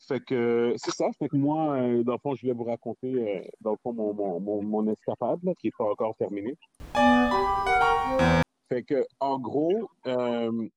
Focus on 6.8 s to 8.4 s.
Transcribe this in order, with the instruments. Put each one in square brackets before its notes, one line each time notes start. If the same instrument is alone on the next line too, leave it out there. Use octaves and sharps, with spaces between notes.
[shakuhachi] B3 [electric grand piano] D5 G#5
[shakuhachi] G4 [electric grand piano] B5
[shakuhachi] A#4 [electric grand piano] F#5
[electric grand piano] G5 A#5 C#6
[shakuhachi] C4
[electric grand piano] E2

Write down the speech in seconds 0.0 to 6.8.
Fait que c'est ça. Fait que moi, euh, dans le fond, je voulais vous raconter euh, dans le fond mon, mon, mon, mon escapade là, qui est pas encore terminée.